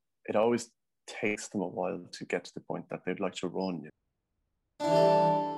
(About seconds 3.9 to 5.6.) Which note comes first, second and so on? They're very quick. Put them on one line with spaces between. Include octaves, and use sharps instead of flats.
D4 E4 E3 G3 A4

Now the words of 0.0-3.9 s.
It always takes them a while to get to the point that they'd like to run, you